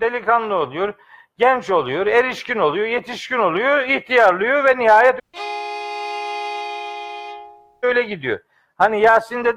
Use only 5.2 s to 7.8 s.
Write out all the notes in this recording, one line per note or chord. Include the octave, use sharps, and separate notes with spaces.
F4 G#4